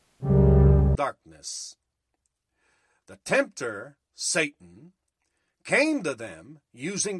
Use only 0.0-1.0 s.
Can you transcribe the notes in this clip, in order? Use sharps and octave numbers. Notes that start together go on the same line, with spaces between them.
C#2 F#2 C#3 G3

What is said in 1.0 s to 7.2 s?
darkness. The tempter, Satan, came to them using